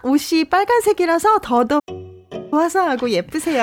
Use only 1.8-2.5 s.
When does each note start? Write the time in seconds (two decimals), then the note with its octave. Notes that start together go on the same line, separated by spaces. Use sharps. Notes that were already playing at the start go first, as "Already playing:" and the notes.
1.88 F#2 F#4
2.32 C#3 F#3 A3 D#4